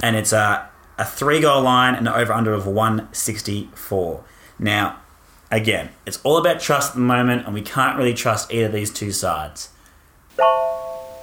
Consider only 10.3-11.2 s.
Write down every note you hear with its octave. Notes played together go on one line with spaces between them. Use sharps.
C5 E5 A5 C#6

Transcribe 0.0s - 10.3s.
And it's a, a three-goal line and an over-under of 164. Now, again, it's all about trust at the moment, and we can't really trust either of these two sides.